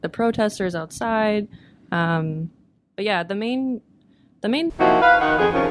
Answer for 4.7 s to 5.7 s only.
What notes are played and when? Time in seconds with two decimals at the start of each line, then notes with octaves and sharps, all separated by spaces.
4.79 C3 F3 A#3 D#4 E4 F#4
5.01 B4 F5
5.21 D#3 F#5
5.38 F2 G#4
5.53 C3 D#3 F3 C#4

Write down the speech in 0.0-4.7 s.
the protesters outside. Um, but yeah, the main the main